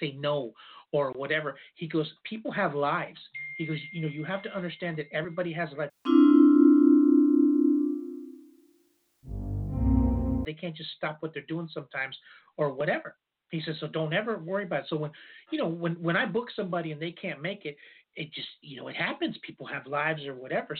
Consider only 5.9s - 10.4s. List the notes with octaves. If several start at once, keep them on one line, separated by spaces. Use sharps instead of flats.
C4 D4 E4 F4
G1
F1 B1 A#2 A#3 C4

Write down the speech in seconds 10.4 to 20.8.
They can't just stop what they're doing sometimes or whatever. He says, so don't ever worry about it. So when you know when when I book somebody and they can't make it, it just you know it happens. People have lives or whatever.